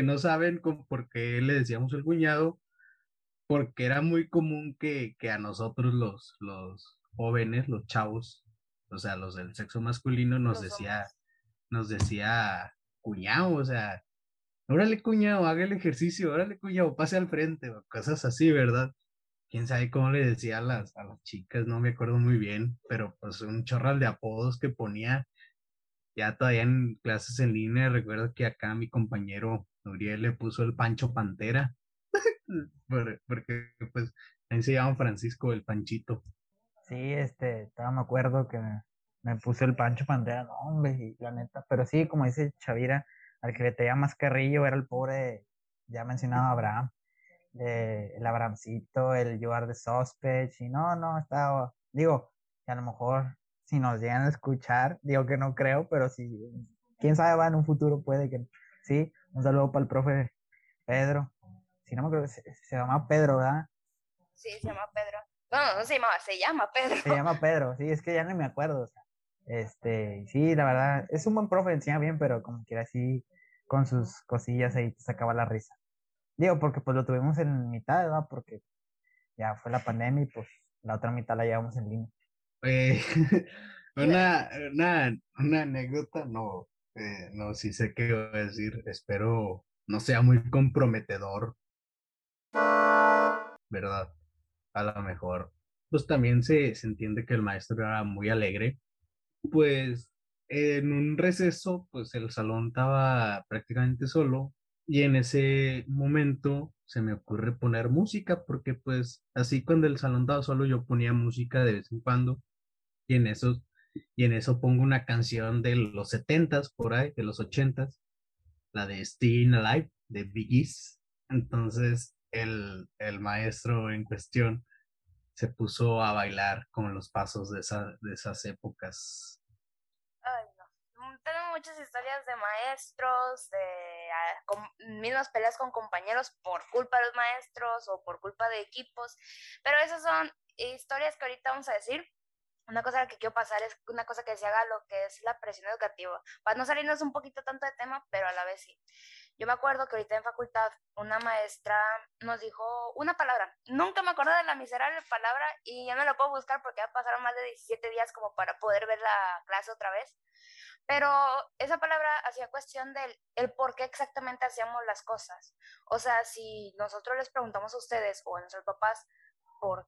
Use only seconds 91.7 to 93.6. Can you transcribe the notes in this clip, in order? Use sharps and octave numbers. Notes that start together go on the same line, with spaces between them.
A3 A#3 D4 B4